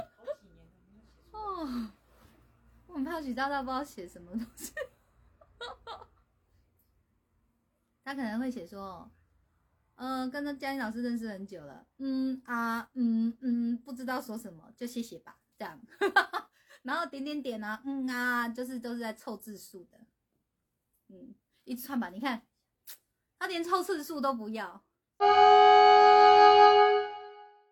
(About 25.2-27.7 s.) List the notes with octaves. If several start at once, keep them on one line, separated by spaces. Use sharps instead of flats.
G#4 F#5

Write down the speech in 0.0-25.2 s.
好几年了，没有写出来。哦，我很怕许大大不知道写什么东西。他可能会写说，呃，跟着嘉音老师认识很久了，嗯啊，嗯嗯，不知道说什么，就谢谢吧，这样。然后点点点啊，嗯啊，就是都是在凑字数的，嗯，一串吧，你看，他连凑字数都不要。